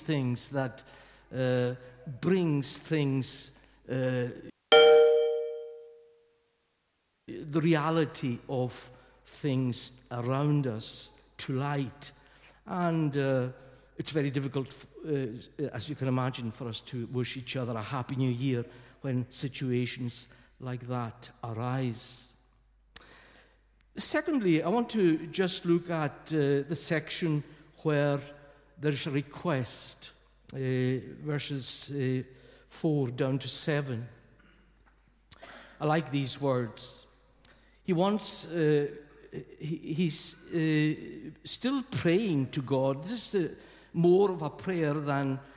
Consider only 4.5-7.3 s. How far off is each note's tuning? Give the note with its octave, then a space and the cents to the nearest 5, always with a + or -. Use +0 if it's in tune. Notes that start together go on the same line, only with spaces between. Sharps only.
A#4 +0 D#5 -35 G5 -15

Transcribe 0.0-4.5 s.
things that uh, brings things uh,